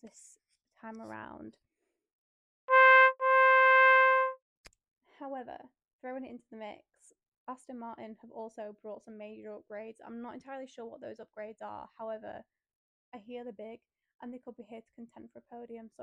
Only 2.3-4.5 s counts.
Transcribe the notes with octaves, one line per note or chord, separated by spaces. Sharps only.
C5
C5